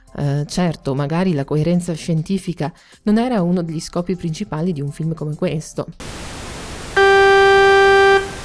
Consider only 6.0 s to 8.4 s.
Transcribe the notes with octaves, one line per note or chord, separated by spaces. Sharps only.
G4